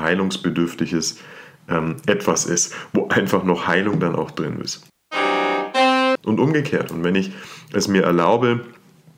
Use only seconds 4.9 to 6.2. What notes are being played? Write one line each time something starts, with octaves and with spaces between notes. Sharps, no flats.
E3 F#3 G3 C4 D4 D#4
C4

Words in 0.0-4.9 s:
heilungsbedürftiges ähm, etwas ist, wo einfach noch Heilung dann auch drin ist.